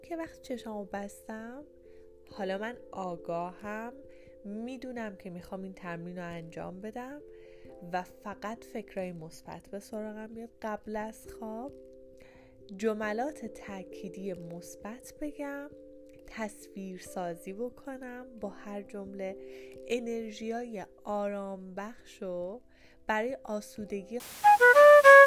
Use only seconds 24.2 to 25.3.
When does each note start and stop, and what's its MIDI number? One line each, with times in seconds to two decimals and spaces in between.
24.44 24.55 80
24.60 24.72 71
24.74 25.00 74
25.04 25.23 73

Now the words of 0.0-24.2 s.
که وقتی چشامو بستم. حالا من آگاهم. می‌دونم که می‌خوام این تمرین رو انجام بدم. و فقط فکرهای مثبت به سراغم بیاد قبل از خواب جملات تأکیدی مثبت بگم تصویر سازی بکنم با هر جمله انرژی آرام بخش و برای آسودگی